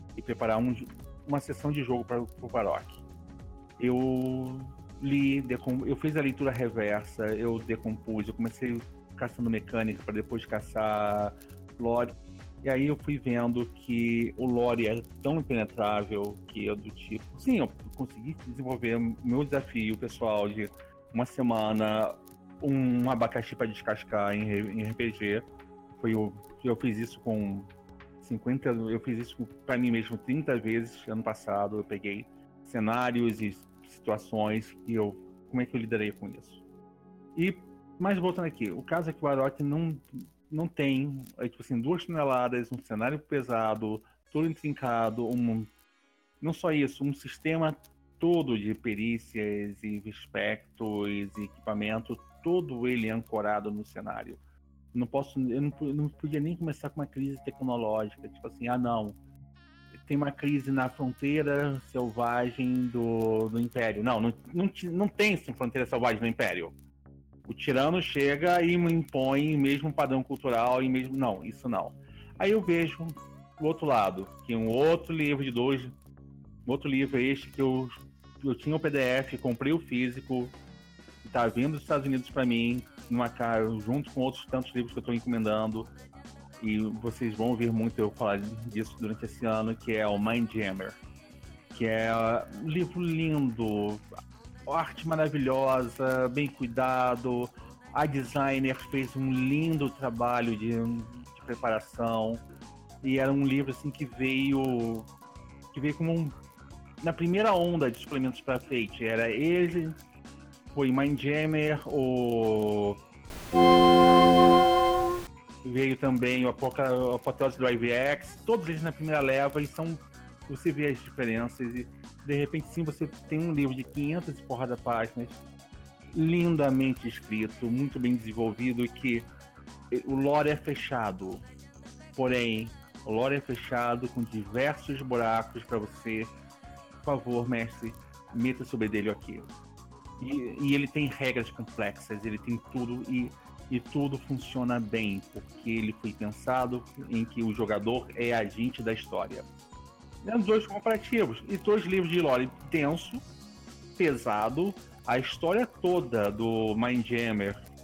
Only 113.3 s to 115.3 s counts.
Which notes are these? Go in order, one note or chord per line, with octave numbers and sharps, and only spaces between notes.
F2 F4 C5 F#5 C6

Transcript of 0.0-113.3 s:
e preparar um, uma sessão de jogo para o Baroque. Eu li, eu fiz a leitura reversa, eu decompus, eu comecei caçando mecânica para depois caçar lore. E aí eu fui vendo que o lore é tão impenetrável que é do tipo. Sim, eu consegui desenvolver meu desafio pessoal de uma semana, um abacaxi para descascar em, RPG. Foi o, eu fiz isso com 50, eu fiz isso para mim mesmo 30 vezes ano passado. Eu peguei cenários e situações e eu como é que eu lidarei com isso. E mas voltando aqui, o caso é que o Arok não não tem, é, tipo assim, duas toneladas, um cenário pesado, todo intrincado, um não só isso, um sistema todo de perícias e aspectos e equipamento, todo ele ancorado no cenário não posso, eu não, eu não podia nem começar com uma crise tecnológica, tipo assim, ah não, tem uma crise na fronteira selvagem do, do Império. Não, não, não, não tem fronteira selvagem no Império. O tirano chega e impõe mesmo padrão cultural e mesmo. Não, isso não. Aí eu vejo o outro lado, que um outro livro de dois. Um outro livro este que eu, eu tinha o PDF, comprei o físico, está vindo dos Estados Unidos para mim, numa junto com outros tantos livros que eu estou encomendando. E vocês vão ouvir muito eu falar disso durante esse ano, que é o Mind Jammer. Que é um livro lindo, arte maravilhosa, bem cuidado. A designer fez um lindo trabalho de, de preparação. E era um livro assim que veio que veio como um, na primeira onda de suplementos para Fate. Era ele foi Mindjammer, o